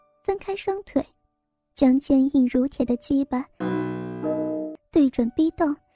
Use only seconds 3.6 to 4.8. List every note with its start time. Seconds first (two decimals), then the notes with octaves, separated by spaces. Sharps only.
3.61 B1
4.23 D#4 A#4 D#5